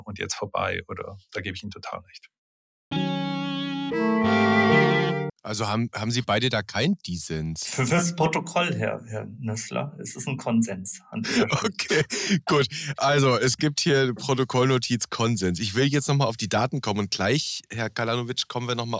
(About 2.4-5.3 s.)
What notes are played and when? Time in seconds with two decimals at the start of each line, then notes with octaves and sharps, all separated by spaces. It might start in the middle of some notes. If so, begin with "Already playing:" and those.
2.92 D#3 F#3 C#4
3.92 A3 E4 A#4
4.24 G#2 C4 G4 F5
4.69 D3 F3 F#3 A#4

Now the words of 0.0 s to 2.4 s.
und jetzt vorbei oder da gebe ich Ihnen total recht.